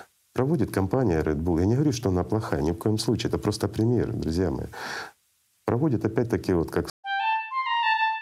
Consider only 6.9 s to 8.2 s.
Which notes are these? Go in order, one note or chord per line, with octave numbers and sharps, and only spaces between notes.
G5
A5
C6
A#5
A5
A5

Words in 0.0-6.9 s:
проводит компания Red Bull. Я не говорю, что она плохая, ни в коем случае. Это просто пример, друзья мои. Проводит опять-таки вот как